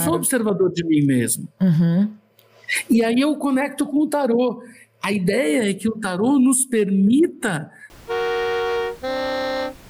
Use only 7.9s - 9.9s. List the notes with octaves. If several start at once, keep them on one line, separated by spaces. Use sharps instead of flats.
F#4 A#4
C4 D4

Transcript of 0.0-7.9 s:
eu sou observador de mim mesmo. Uhum. E aí eu conecto com o tarô. A ideia é que o tarô nos permita